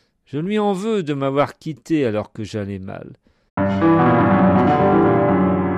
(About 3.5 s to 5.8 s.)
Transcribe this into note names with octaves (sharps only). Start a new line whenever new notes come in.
G2
E3
B2
A#2
G2
F#2
G2
B2
D3
G3
E3
A#2
F#2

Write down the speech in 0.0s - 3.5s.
Je lui en veux de m'avoir quitté alors que j'allais mal.